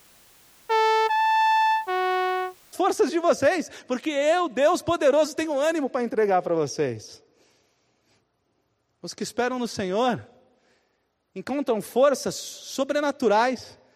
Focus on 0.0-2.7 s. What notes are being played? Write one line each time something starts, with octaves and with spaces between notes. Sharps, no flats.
A4
A5
F#4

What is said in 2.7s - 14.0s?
forças de vocês, porque eu, Deus poderoso, tenho ânimo para entregar para vocês. Os que esperam no Senhor encontram forças sobrenaturais,